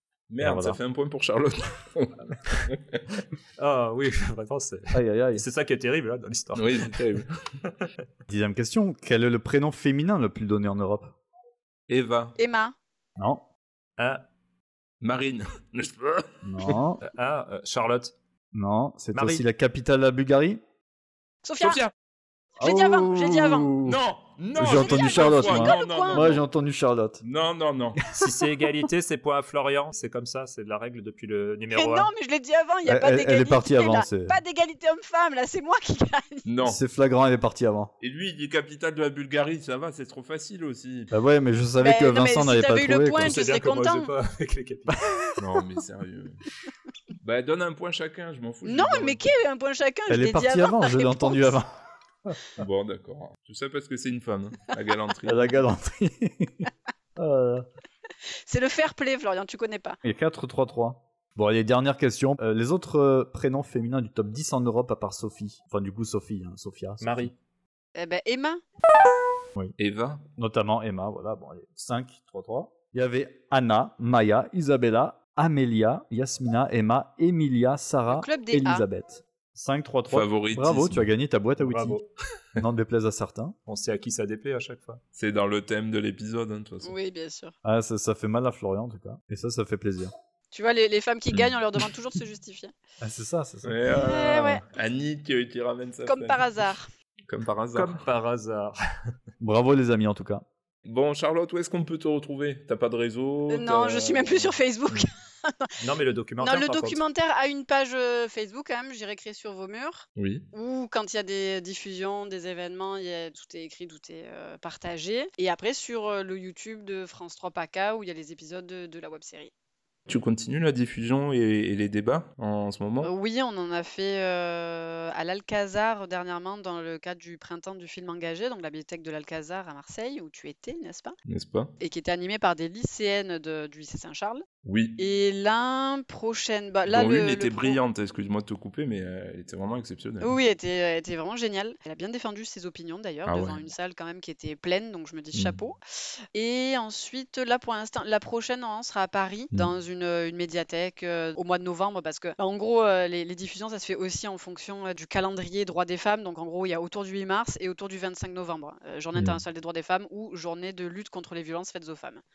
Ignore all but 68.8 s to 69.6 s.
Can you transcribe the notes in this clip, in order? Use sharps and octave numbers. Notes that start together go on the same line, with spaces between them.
E5
D#5
A5
G5
B4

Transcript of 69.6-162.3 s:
Eva Notamment Emma, voilà. Bon, allez, 5-3-3. Il y avait Anna, Maya, Isabella, Amelia, Yasmina, Emma, Emilia, Sarah, Le club des A. Elisabeth. 5-3-3. Favorite. Bravo, tu as gagné ta boîte à outils. Bravo. N'en déplaise à certains. On sait à qui ça déplaît à chaque fois. C'est dans le thème de l'épisode, hein, de toute façon. Oui, bien sûr. Ah, ça, ça fait mal à Florian, en tout cas. Et ça, ça fait plaisir. Tu vois, les, les femmes qui Hmm. gagnent, on leur demande toujours de se justifier. Ah, c'est ça, c'est ça. Ouais, ah, Eh ouais. Annie qui, qui ramène sa Comme femme. par hasard. Comme par hasard. Comme par hasard. Bravo, les amis, en tout cas. Bon, Charlotte, où est-ce qu'on peut te retrouver? T'as pas de réseau? Euh, non, je suis même plus sur Facebook. Non, mais le documentaire. non, le contre. documentaire a une page euh, Facebook quand même, j'irai écrire sur vos murs. Oui. Ou quand il y a des diffusions, des événements, il y a, tout est écrit, tout est euh, partagé. Et après sur euh, le YouTube de France 3 PACA où il y a les épisodes de, de la web série. Tu continues la diffusion et, et les débats en ce moment? Euh, oui, on en a fait euh, à l'Alcazar dernièrement dans le cadre du printemps du film engagé, donc la bibliothèque de l'Alcazar à Marseille où tu étais, n'est-ce pas? N'est-ce pas? Et qui était animée par des lycéennes de- du lycée Saint-Charles. Oui. Et l'an prochaine, bah, là dont le, une le était pro- brillante, excuse-moi de te couper, mais euh, elle était vraiment exceptionnelle. Oui, elle était, elle était vraiment géniale. Elle a bien défendu ses opinions d'ailleurs Ah devant ouais. une salle quand même qui était pleine, donc je me dis Mm. chapeau. Et ensuite, là pour l'instant, la prochaine on sera à Paris Mm. dans une, une médiathèque euh, au mois de novembre parce que en gros euh, les, les diffusions ça se fait aussi en fonction du calendrier droits des femmes. Donc en gros il y a autour du 8 mars et autour du 25 novembre, journée Mm. internationale des droits des femmes ou journée de lutte contre les violences faites aux femmes.